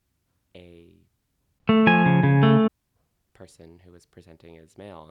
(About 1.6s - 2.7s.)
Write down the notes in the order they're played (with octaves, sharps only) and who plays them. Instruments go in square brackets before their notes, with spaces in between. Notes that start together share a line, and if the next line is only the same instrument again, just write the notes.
[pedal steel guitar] A3
F3 G#5
C#3
C#3
A3